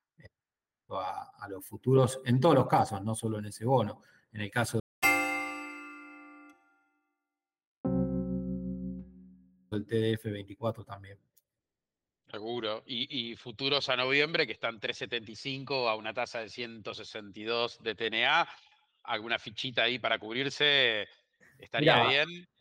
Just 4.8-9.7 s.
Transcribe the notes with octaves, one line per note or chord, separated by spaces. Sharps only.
D4 F4 C5 G5
C2 F#3 C4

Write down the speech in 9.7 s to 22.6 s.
del TDF24 también. Seguro. Y, futuros a noviembre que están 375 a una tasa de 162 de TNA, alguna fichita ahí para cubrirse, estaría bien.